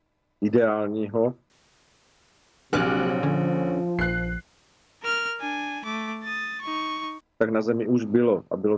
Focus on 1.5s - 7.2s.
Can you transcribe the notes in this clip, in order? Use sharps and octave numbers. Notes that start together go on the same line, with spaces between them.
A#1 C3 F#3 G#5 D6 F6 F#6
D3 F3 C#4
A#1 F#6 C7
A#4 F6
D4 G#5
A3 D6
D#6 A6
D#4 C#6